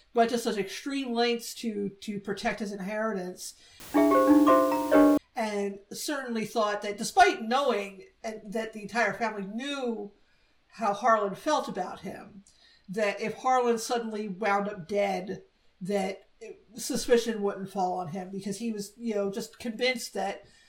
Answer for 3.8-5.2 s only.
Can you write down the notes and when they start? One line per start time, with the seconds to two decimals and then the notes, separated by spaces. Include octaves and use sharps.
3.94 D4 E4 G#4 E5
4.11 G4 C5
4.28 D4 D#4
4.47 F4 C5 E5 C6 D6
4.72 A#5
4.92 D4 G4 A#4 B4 C#5 D#5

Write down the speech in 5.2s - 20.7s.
and certainly thought that despite knowing and that the entire family knew how Harlan felt about him, that if Harlan suddenly wound up dead, that suspicion wouldn't fall on him because he was you know just convinced that